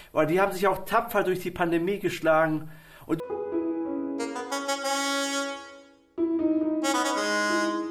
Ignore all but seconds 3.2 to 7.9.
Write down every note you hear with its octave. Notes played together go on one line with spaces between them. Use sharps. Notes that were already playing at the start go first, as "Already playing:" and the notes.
Already playing: B4
G#4
E4
C#4
A#3
B3
C#4
C#4
C#4
E4
D#4
D#4
C#4
B3
C#4
G#3
E4